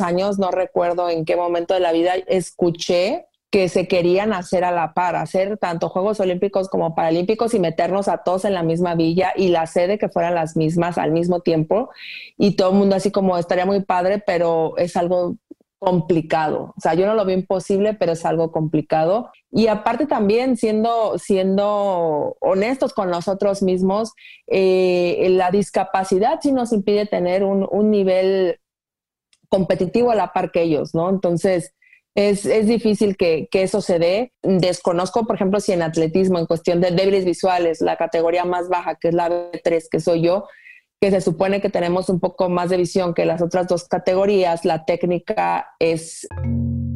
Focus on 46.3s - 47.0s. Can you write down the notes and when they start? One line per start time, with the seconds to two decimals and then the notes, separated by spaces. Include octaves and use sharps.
46.31 F2
46.38 C3
46.44 A#3